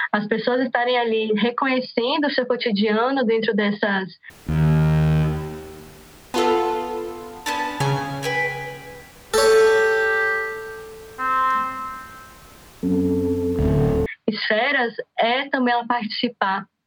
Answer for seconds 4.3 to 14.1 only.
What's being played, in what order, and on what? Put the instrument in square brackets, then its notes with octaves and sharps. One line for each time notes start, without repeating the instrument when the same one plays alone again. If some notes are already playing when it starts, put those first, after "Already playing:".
[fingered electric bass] D#2
[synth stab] B3 F4 A4 [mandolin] A5 E6
[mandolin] B3 C#4 D4 [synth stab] A5
[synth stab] C#3 [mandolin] G#5
[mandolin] B4 G5 G#5
[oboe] G4 [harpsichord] A4 C#5
[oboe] C4
[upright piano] F#2 [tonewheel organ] F#3 C4 A4
[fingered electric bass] D1 D2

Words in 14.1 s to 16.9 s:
esferas é também ela participar,